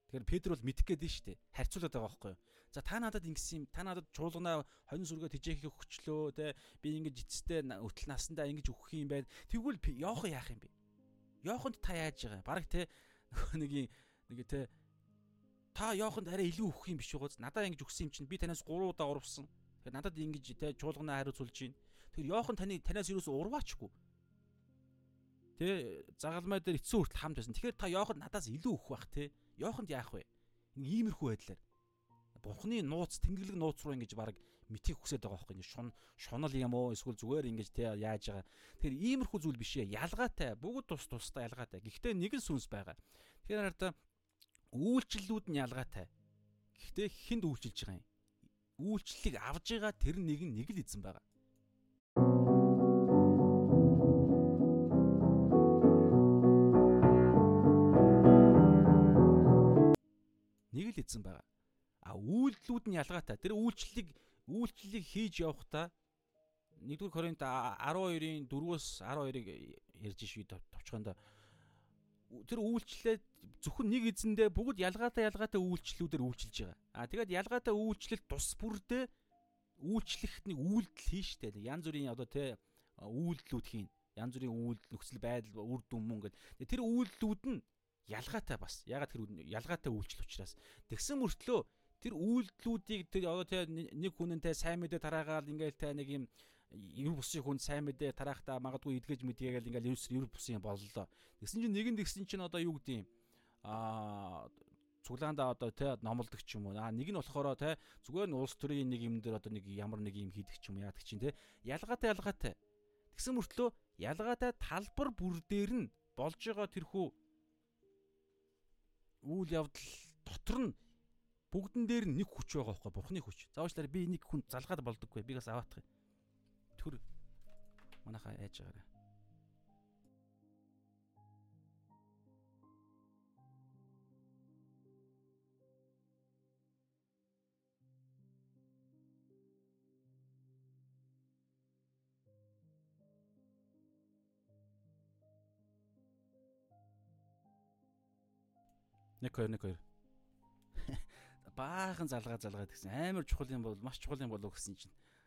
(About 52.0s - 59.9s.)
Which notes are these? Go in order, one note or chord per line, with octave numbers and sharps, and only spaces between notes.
B2 F#3 C4
C3 G3 B3 F#4
C3 G3 B3 F#4
G2 D3 F#3 B3
G2 D3 F#3 B3
F#1 E2 C3 E3 B3
F#1 E2 C3 E3 B3
F#2 E3 B3
F#2 E3 B3
E2 C3 E3 G3 C4
E2 C3 E3 G3 C4
F#2 E3 B3 F#4 A4
F#2 E3 B3 F#4 A4
B2 F#3 B3 F#4
B2 F#3 B3 F#4
B1 B2 F#3
B1 B2 F#3
G2 D3 A3
G2 D3 A3
B1 B2 G3 B3 E4
B1 B2 G3 B3 E4
E2 D3 G3
E2 D3 G3
E1 E2 B2 F#3
E1 E2 B2 F#3
D3 A3 E4